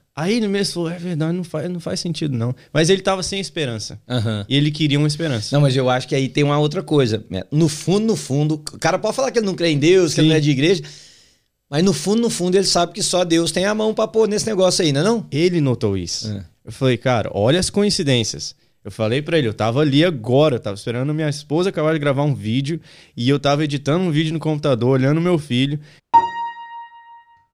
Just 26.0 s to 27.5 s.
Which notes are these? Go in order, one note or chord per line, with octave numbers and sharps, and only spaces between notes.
A#5